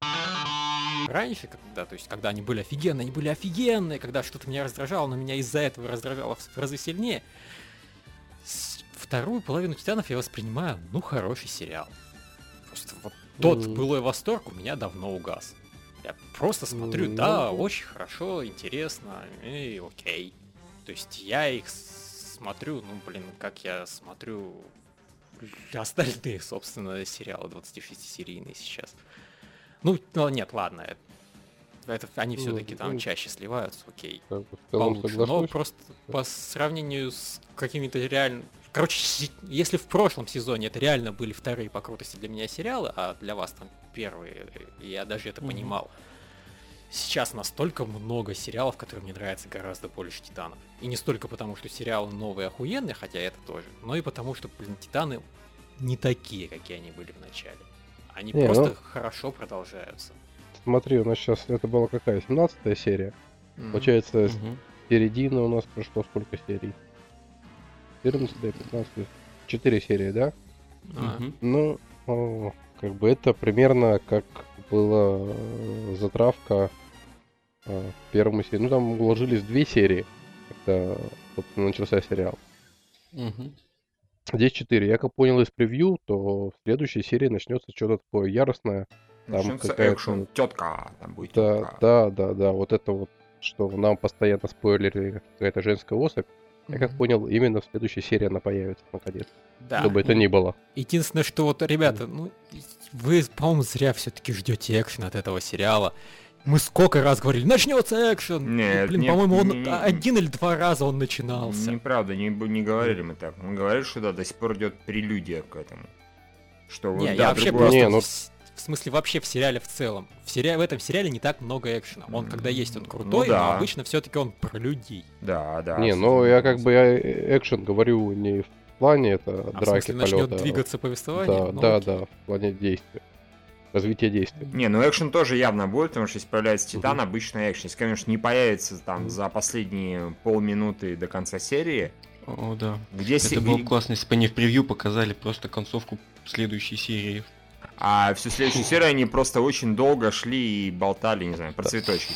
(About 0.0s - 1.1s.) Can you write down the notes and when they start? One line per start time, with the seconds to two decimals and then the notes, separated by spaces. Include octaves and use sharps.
0.02 D3
0.13 E3
0.24 F#3
0.35 D3
0.45 D3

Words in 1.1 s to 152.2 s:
раньше, когда, то есть, когда они были офигенные, они были офигенные, когда что-то меня раздражало, но меня из-за этого раздражало в разы сильнее. Вторую половину Титанов я воспринимаю, ну, хороший сериал. Просто вот тот Мгм. былой восторг у меня давно угас. Я просто смотрю, Ну, да, ну. очень хорошо, интересно, и окей. То есть я их смотрю, ну, блин, как я смотрю остальные, собственно, сериалы 26-серийные сейчас. Ну, ну, нет, ладно, это, они Ну, все-таки там ну. чаще сливаются, окей получше. Но просто по сравнению с какими-то реально... Короче, если в прошлом сезоне это реально были вторые по крутости для меня сериалы, а для вас там первые, я даже это понимал. Сейчас настолько много сериалов, которые мне нравятся гораздо больше Титанов. И не столько потому, что сериалы новые охуенные, хотя это тоже, но и потому, что, блин, Титаны не такие, какие они были в начале. Они Не, просто ну- хорошо продолжаются. Смотри, у нас сейчас это была какая? 17 серия. Мгм. Получается, с Мгм. середины у нас прошло сколько серий? 14, 15, 4 серии, да? Мгм. Ну, о, как бы это примерно как была э, затравка э, в первому серии. Ну, там уложились две серии, когда, собственно, начался сериал. Мгм. Здесь 4. Я как понял из превью, то в следующей серии начнется что-то такое яростное. Там Начнется экшен. вот- Тетка там будет. Да, тётка. да, да, да. Вот это вот, что нам постоянно спойлерили какая-то женская особь. Я как понял, именно в следующей серии она появится, наконец. Да. Чтобы это ни было. Единственное, что вот, ребята, ну, вы, по-моему, зря все-таки ждете экшен от этого сериала. Мы сколько раз говорили, начнется экшен! И, Нет, блин, нет, по-моему, он не- не- один или два раза он начинался. Неправда, не, не говорили мы так. Мы говорили, что да, до сих пор идет прелюдия к этому. Что вот, Не, да, я вообще другое- просто, Не, ну- в, в смысле, вообще в сериале в целом. В, сериале, в этом сериале не так много экшена. Он, когда есть, он Ну крутой, да. но обычно все-таки он про людей. Да, да. не, ну я как бы я экшен говорю не в плане это А в драки, смысле, начнет полета. двигаться повествование? Да, Ну, да, окей. да, в плане действия. Развития действия. Не, ну экшен тоже явно будет, потому что если появляется Титан, обычно экшен. Если, конечно, не появится там за последние полминуты до конца серии, О, да. где се- Это было где- бы классно, если бы они в превью показали просто концовку следующей серии. А всю следующую серию они просто очень долго шли и болтали, не знаю, про цветочки,